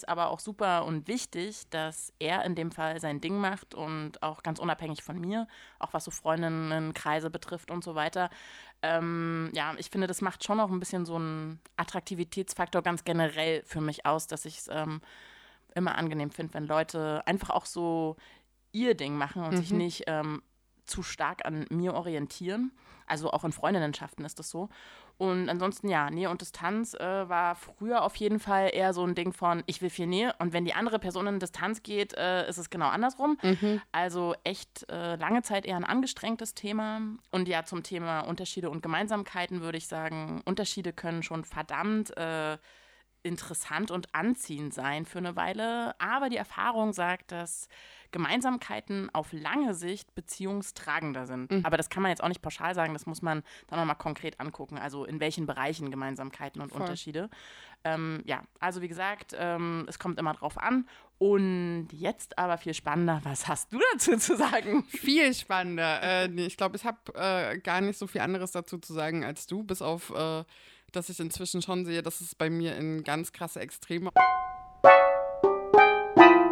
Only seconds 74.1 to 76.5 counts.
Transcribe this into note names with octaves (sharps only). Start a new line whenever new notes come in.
F#5 C6
C#5 E5 F#5 A5 C#6 D#6
G4
G#4 G5
E4 F4 G5 A5 B5 D#6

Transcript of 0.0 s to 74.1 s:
es aber auch super und wichtig, dass er in dem Fall sein Ding macht und auch ganz unabhängig von mir, auch was so Freundinnenkreise betrifft und so weiter. Ähm, ja, ich finde, das macht schon auch ein bisschen so einen Attraktivitätsfaktor ganz generell für mich aus, dass ich es ähm, immer angenehm finde, wenn Leute einfach auch so ihr Ding machen und mhm. sich nicht ähm, zu stark an mir orientieren. Also auch in Freundinnenschaften ist das so. Und ansonsten ja, Nähe und Distanz äh, war früher auf jeden Fall eher so ein Ding von, ich will viel Nähe und wenn die andere Person in Distanz geht, äh, ist es genau andersrum. Mhm. Also echt äh, lange Zeit eher ein angestrengtes Thema. Und ja, zum Thema Unterschiede und Gemeinsamkeiten würde ich sagen, Unterschiede können schon verdammt äh, interessant und anziehend sein für eine Weile, aber die Erfahrung sagt, dass Gemeinsamkeiten auf lange Sicht beziehungstragender sind. Mhm. Aber das kann man jetzt auch nicht pauschal sagen, das muss man dann nochmal konkret angucken, also in welchen Bereichen Gemeinsamkeiten und Voll. Unterschiede. Ähm, ja, also wie gesagt, ähm, es kommt immer drauf an. Und jetzt aber viel spannender, was hast du dazu zu sagen? Viel spannender. Äh, nee, ich glaube, ich habe äh, gar nicht so viel anderes dazu zu sagen als du, bis auf äh, dass ich inzwischen schon sehe, dass es bei mir in ganz krasse Extreme